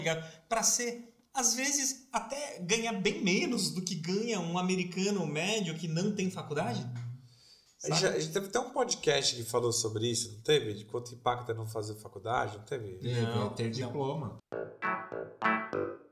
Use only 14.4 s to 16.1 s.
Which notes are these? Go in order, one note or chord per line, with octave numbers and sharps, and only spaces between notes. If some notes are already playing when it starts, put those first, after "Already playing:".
A1
A2 F#3 A3 E4
A1
A2 F#3 A3 E4
G1